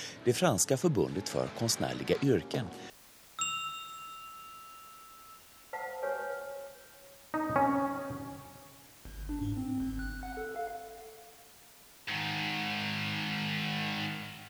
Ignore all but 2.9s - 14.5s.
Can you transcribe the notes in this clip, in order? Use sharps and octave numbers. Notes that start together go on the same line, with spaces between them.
E6 F7
C5 F5 F#5 A5
G4 B4 C#5 G#5
D#4
C#4
G1
D4
G#2
C4
G1
F#6
F#5
A4
F5
G#2 D#3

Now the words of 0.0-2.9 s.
det franska förbundet för konstnärliga yrken,